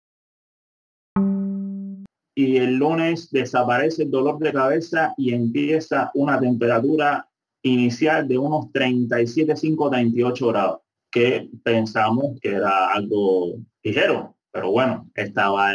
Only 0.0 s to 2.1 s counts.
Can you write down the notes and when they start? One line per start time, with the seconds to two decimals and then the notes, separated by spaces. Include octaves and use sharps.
1.16 G3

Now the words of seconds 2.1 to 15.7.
y el lunes desaparece el dolor de cabeza y empieza una temperatura inicial de unos 37,5, 38 grados, que pensamos que era algo ligero, pero bueno, estaba